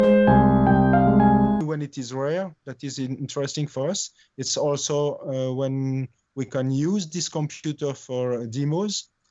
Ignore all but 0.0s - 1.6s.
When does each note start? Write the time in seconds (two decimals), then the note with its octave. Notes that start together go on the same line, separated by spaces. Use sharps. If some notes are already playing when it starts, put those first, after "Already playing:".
Already playing: G#3 C5
0.27 C2 G#5
0.67 C2 G5
0.93 F5
1.07 G#3
1.20 G#5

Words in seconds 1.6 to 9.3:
when it is rare that is interesting for us, it's also uh, when we can use this computer for demos.